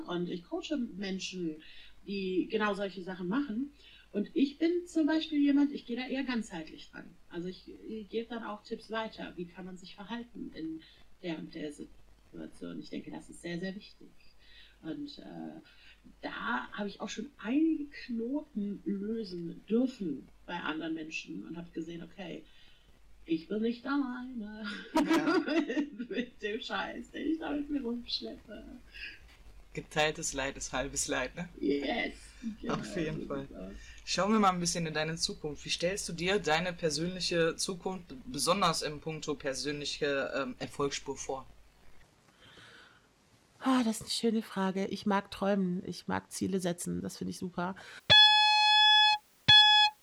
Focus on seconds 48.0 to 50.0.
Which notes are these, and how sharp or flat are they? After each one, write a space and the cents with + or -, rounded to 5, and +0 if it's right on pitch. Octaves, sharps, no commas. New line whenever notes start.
G#5 +40
G#5 +35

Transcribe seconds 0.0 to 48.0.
und ich coache Menschen, die genau solche Sachen machen. Und ich bin zum Beispiel jemand, ich gehe da eher ganzheitlich dran. Also ich, ich gebe dann auch Tipps weiter. Wie kann man sich verhalten in der und der Situation? Ich denke, das ist sehr, sehr wichtig. Und äh, da habe ich auch schon einige Knoten lösen dürfen bei anderen Menschen und habe gesehen, okay, ich bin nicht alleine Ja. mit dem Scheiß, den ich da mit mir rumschleppe. Geteiltes Leid ist halbes Leid, ne? Yes. Auf jeden Fall. Schauen wir mal ein bisschen in deine Zukunft. Wie stellst du dir deine persönliche Zukunft, besonders im Punkto persönliche ähm, Erfolgsspur vor? Ah, das ist eine schöne Frage. Ich mag träumen, ich mag Ziele setzen, das finde ich super.